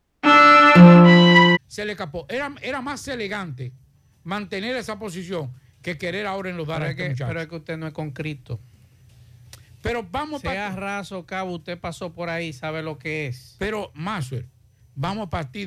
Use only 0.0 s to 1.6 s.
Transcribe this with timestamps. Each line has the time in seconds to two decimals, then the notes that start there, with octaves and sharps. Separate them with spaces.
0.24 D4 E6
0.75 F3
1.05 B5